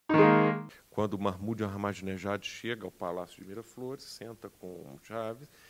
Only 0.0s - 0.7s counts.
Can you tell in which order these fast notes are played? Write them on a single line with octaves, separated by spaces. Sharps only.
D#4 D#3 G#3 A#3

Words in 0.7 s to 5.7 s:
quando Mahmoud Ahmadinejad chega ao Palácio de Miraflores, senta com Chaves